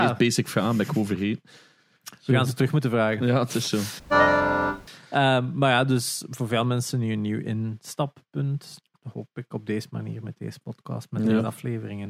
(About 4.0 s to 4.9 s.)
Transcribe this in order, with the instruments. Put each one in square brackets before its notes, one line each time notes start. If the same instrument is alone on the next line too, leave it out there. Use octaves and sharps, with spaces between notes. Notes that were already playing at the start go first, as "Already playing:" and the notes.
[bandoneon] F2 C3 G3 D4 D5
D#5
D5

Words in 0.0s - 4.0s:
de meest basic vragen ben ik gewoon vergeten. We gaan ze terug moeten vragen. Ja, het is zo.